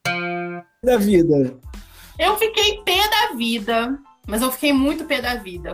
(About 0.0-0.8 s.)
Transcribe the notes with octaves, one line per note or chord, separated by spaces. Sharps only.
F3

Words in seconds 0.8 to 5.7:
da vida. Eu fiquei pé da vida, mas eu fiquei muito pé da vida